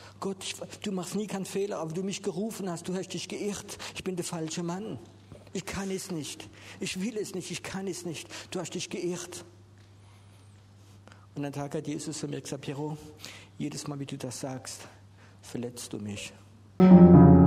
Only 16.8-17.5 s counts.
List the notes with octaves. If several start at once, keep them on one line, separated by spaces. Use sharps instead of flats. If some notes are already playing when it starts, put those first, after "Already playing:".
Already playing: F#3
F2
C#3